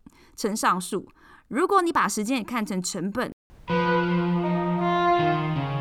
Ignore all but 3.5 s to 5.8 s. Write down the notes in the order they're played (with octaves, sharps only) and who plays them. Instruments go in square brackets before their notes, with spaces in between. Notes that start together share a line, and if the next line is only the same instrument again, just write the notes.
[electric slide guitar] F3 [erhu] B4
[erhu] D#4
F4
[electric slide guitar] D#3
C#3